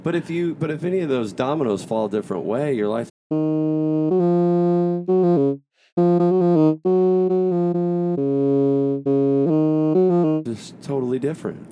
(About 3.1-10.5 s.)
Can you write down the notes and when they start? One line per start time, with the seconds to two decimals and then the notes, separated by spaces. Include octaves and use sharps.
3.31 D#3
4.11 F#3
4.20 F3
5.08 F#3
5.23 F3
5.37 C#3
5.97 F3
6.20 F3
6.31 F#3
6.41 F3
6.56 D#3
6.85 F#3
7.29 F#3
7.51 F3
7.74 F3
8.17 C#3
9.06 C#3
9.46 F3
9.50 D#3
9.95 F#3
10.10 F3
10.24 D#3